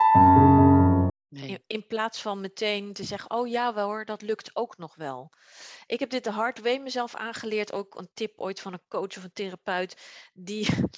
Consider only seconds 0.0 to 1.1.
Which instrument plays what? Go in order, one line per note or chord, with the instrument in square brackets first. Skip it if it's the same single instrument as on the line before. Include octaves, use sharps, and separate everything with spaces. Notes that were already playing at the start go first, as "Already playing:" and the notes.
Already playing: [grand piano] A5 B5
F#2
C#3
F#2
F2